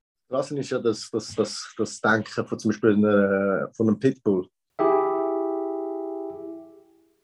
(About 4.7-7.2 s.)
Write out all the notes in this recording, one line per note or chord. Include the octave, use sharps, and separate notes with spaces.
E4 G4 G#4 E5